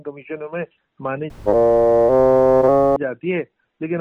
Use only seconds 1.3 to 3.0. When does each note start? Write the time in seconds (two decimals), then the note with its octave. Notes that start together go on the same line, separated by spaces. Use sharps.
1.47 G#2
1.53 A#2
2.10 C3
2.63 C3
2.68 C#3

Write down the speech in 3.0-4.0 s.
जाती है। लेकिन